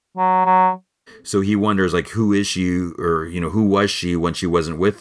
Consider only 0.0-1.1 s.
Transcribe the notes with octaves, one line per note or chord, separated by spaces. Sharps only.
F#3
F#3